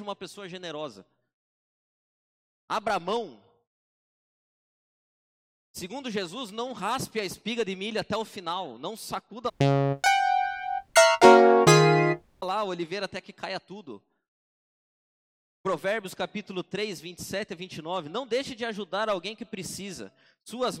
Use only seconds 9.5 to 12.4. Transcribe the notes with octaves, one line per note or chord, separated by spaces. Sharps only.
C#3
F#5 G5
E5 A#5 C#6 F6 F#6 C7
A#3 C#4 F#4 A#4 F5
D#3 F4 G#4 B6 C7 D#7